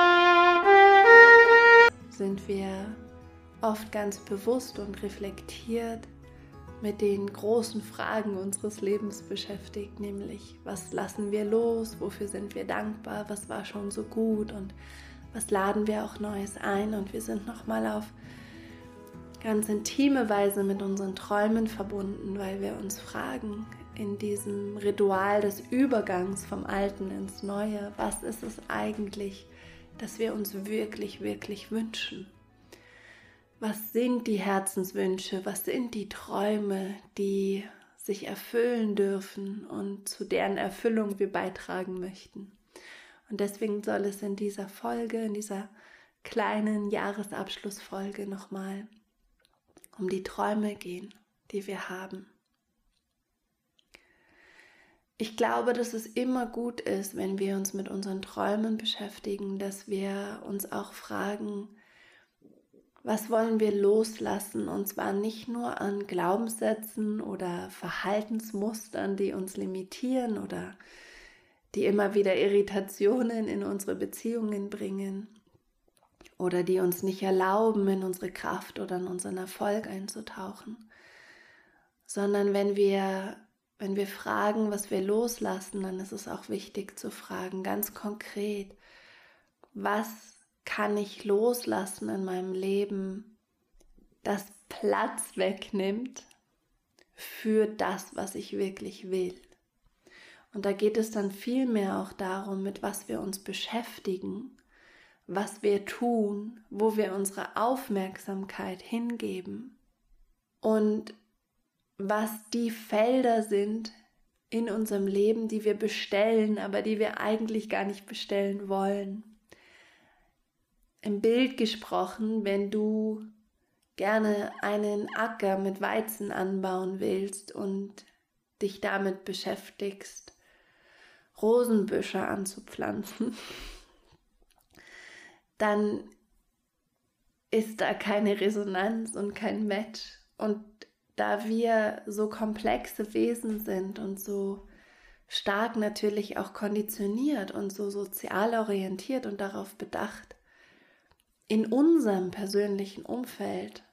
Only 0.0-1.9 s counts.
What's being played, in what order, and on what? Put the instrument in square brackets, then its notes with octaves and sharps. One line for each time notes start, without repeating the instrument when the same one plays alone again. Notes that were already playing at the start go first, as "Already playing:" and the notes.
Already playing: [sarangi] F4
G4
A#4
A#4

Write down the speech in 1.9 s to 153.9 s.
sind wir oft ganz bewusst und reflektiert mit den großen Fragen unseres Lebens beschäftigt, nämlich was lassen wir los, wofür sind wir dankbar, was war schon so gut? Und was laden wir auch Neues ein? Und wir sind nochmal auf ganz intime Weise mit unseren Träumen verbunden, weil wir uns fragen in diesem Ritual des Übergangs vom Alten ins Neue, was ist es eigentlich, dass wir uns wirklich, wirklich wünschen? Was sind die Herzenswünsche? Was sind die Träume, die sich erfüllen dürfen und zu deren Erfüllung wir beitragen möchten? Und deswegen soll es in dieser Folge, in dieser kleinen Jahresabschlussfolge nochmal um die Träume gehen, die wir haben. Ich glaube, dass es immer gut ist, wenn wir uns mit unseren Träumen beschäftigen, dass wir uns auch fragen, was wollen wir loslassen? Und zwar nicht nur an Glaubenssätzen oder Verhaltensmustern, die uns limitieren oder die immer wieder Irritationen in unsere Beziehungen bringen oder die uns nicht erlauben, in unsere Kraft oder in unseren Erfolg einzutauchen, sondern wenn wir wenn wir fragen, was wir loslassen, dann ist es auch wichtig zu fragen, ganz konkret, was kann ich loslassen in meinem Leben, das Platz wegnimmt für das, was ich wirklich will. Und da geht es dann viel mehr auch darum, mit was wir uns beschäftigen, was wir tun, wo wir unsere Aufmerksamkeit hingeben und was die Felder sind in unserem Leben, die wir bestellen, aber die wir eigentlich gar nicht bestellen wollen im Bild gesprochen, wenn du gerne einen Acker mit Weizen anbauen willst und dich damit beschäftigst, Rosenbüsche anzupflanzen, dann ist da keine Resonanz und kein Match. Und da wir so komplexe Wesen sind und so stark natürlich auch konditioniert und so sozial orientiert und darauf bedacht, in unserem persönlichen Umfeld